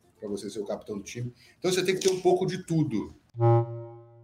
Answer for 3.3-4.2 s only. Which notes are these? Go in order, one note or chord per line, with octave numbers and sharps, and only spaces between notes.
A#2